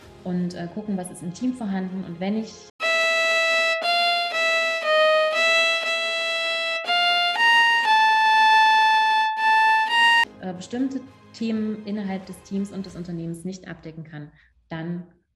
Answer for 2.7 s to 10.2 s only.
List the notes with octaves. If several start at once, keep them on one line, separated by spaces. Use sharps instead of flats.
E5
F5
E5
D#5
E5
E5
F5
A#5
A5
A5
A#5